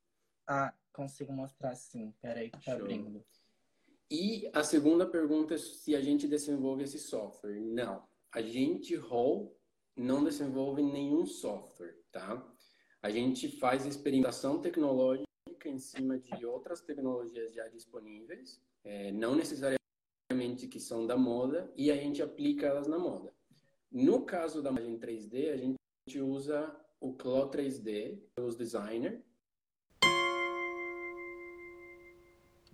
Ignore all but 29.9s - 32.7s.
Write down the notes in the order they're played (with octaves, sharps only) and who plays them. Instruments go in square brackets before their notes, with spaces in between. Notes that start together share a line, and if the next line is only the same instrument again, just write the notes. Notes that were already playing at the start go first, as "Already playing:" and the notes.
[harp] F4 C#5 [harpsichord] C6 [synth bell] C7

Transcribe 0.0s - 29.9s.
Ah, consigo mostrar sim. Peraí que tá Show. abrindo. E a segunda pergunta é se a gente desenvolve esse software. Não. A gente, Hall, não desenvolve nenhum software, tá? A gente faz experimentação tecnológica em cima de outras tecnologias já disponíveis, é, não necessariamente que são da moda, e a gente aplica elas na moda. No caso da imagem 3D, a gente usa o Claw 3D, os Designer,